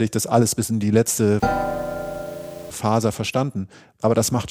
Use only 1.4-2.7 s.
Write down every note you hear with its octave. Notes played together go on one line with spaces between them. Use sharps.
E1 F2 D3 B3 D#4 G5 F6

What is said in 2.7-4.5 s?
Faser verstanden. Aber das macht